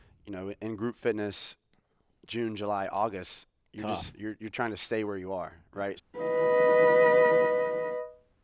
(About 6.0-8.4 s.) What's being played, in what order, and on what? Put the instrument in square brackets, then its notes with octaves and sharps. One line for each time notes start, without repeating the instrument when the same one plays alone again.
[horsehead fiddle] B4 D#5